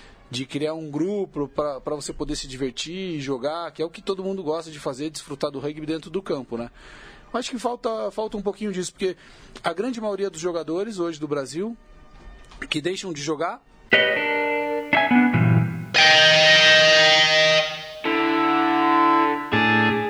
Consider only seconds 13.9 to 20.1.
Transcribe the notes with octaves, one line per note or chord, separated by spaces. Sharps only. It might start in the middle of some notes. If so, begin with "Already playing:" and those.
G4 B4 C#5 D#5
D4 A#4
D4 E5 G#5
B3 D4
G2 A#2 E3 F#3 G3
D#5 G5
D3 E4
A2 D4 G#4 A5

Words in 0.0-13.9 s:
de criar um grupo para você poder se divertir e jogar, que é o que todo mundo gosta de fazer, desfrutar do rugby dentro do campo, né? Acho que falta, falta um pouquinho disso, porque a grande maioria dos jogadores hoje do Brasil que deixam de jogar